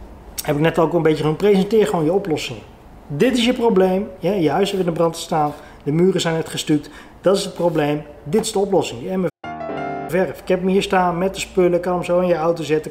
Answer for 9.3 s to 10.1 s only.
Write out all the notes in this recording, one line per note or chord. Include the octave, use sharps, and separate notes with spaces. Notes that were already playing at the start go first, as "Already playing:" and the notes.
D#2 F5
E5
D3 G3 C4
F5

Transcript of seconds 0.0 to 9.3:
heb ik net ook een beetje genoemd, presenteer gewoon je oplossing. Dit is je probleem, ja, je huis heeft in de brand staan, de muren zijn net gestuukt, dat is het probleem, dit is de oplossing, je emmer